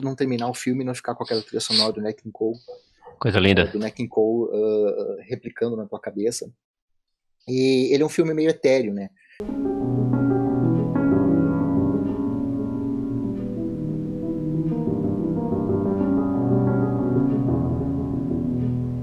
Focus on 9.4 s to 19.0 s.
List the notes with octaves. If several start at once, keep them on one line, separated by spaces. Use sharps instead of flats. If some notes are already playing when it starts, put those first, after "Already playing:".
Already playing: G#3
C#4
G4
B2
G#3
C#4
G4
B2
E3
G#3
C#4
G2
E3
G#3
C#4
G2
G#3
C#4
A#2
A#2
G#3
C#4
A#2
A#2
G3
B3
E4
D#3
G3
B3
E4
D#3
E3
A#3
G2
G2
E3
A#3
G2
G2
G3
C#4
G#4
B2
G3
C#4
G#4
B2
C#3
G#3
E2
E2
C#3
G#3
E2
E2
B2
G#3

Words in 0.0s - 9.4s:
não terminar o filme e não ficar com aquela trilha sonora do Nat King Cole. Coisa linda. Do Nat King Cole uh, replicando na tua cabeça. E ele é um filme meio etéreo, né?